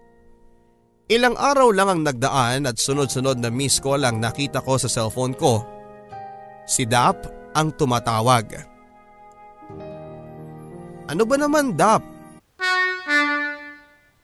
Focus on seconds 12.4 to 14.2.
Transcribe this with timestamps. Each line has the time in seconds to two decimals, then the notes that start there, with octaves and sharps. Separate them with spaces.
12.61 F#4
13.08 D4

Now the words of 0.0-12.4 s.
Ilang araw lang ang nagdaan at sunod-sunod na miss call ang nakita ko sa cellphone ko. Si Dap ang tumatawag. Ano ba naman Dap?